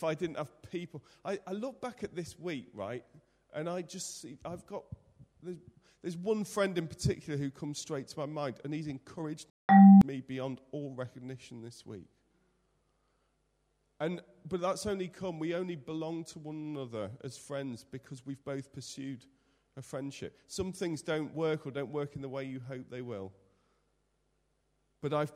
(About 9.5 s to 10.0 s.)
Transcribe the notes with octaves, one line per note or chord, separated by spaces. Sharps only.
G3